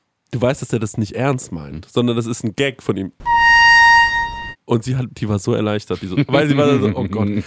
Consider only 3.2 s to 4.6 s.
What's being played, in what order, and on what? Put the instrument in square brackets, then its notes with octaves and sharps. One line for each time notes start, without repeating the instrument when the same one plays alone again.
[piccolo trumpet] A#5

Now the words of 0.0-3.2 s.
du weißt, dass er das nicht ernst meint, sondern das ist ein Gag von ihm.